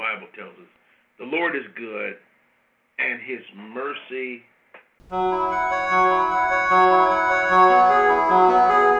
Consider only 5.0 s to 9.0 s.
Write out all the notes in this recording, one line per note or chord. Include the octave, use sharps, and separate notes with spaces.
F#3
E4
F#5
C#5
F#3
E4
F#5
C#5
F#3
E4
F#5
C#5
F#3
B3
G#4
E4
F#3
B3
G#4